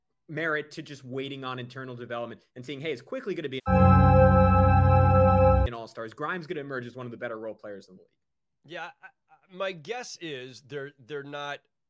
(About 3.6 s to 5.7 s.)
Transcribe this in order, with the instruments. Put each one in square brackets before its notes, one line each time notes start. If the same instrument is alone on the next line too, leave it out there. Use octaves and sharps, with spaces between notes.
[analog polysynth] C2 F#2 C5 G5 G#5 E6